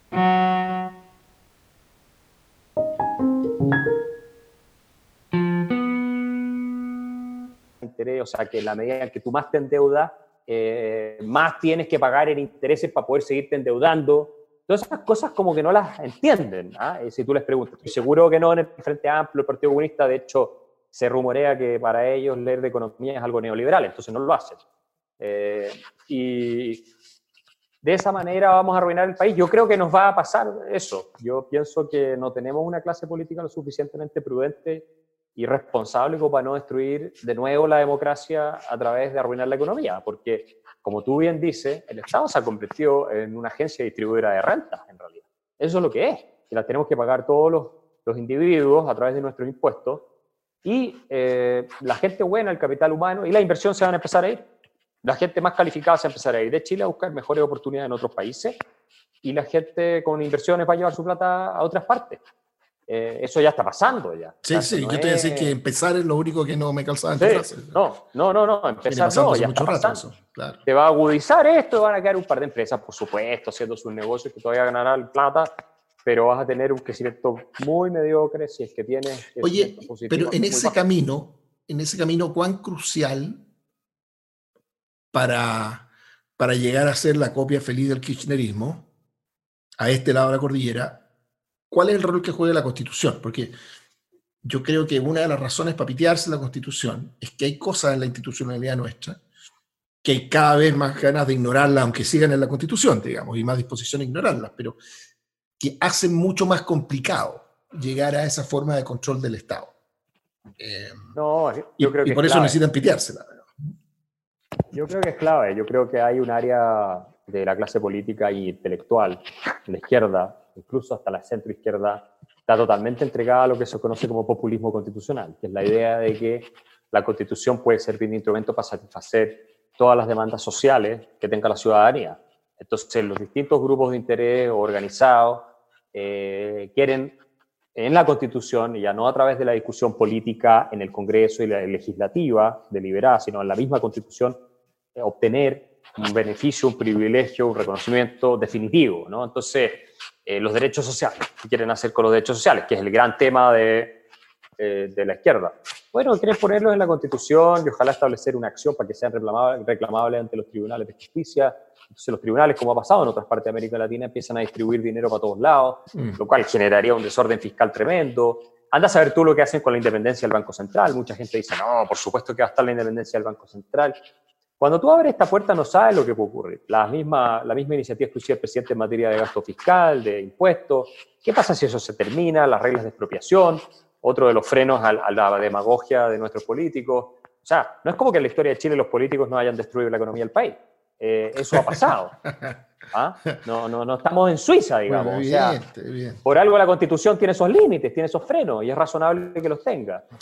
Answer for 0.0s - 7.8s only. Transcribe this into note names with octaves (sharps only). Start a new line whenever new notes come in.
F#3
D#5
G#5
C4
A#4
C#3
G#6
A#4
F3
B3